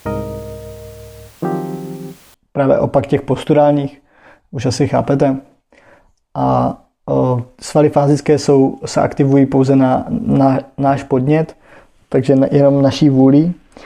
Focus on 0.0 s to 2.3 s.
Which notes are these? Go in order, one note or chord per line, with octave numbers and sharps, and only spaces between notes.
C2 G#2 A#4 D#5
D#3 F3 F#3 C4 G4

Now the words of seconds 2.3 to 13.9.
právě opak těch posturálních, už asi chápete. A uh, svaly fázické jsou, se aktivují pouze na, na náš podnět, takže jenom naší vůli,